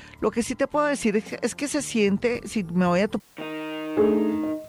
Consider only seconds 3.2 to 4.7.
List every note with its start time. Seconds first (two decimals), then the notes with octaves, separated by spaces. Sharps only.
3.38 D#3 D#4
3.97 A3 D4 G#4
4.43 D#5